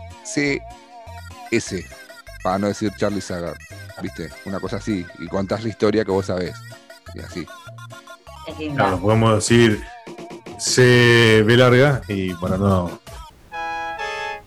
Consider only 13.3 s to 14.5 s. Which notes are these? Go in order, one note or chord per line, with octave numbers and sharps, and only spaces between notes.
E4 B4 E5 G#5
G#4 A4 C#5 D#5 G#5 A5